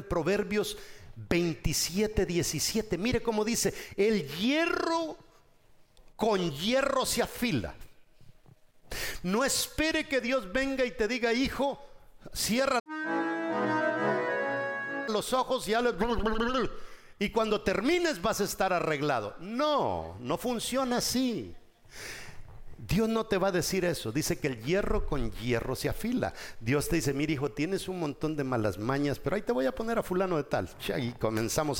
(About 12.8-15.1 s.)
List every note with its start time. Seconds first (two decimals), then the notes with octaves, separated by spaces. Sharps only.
12.89 D#4
13.03 E3 A3 C#4 E4
13.48 B2 G#3 B3 D#4
13.63 D#4
13.78 E4
13.93 C#3 G#3 B3 E4
14.05 F#4
14.16 B4
14.28 C#5
14.38 B2 A3 C#4
14.84 E3 A3 C#4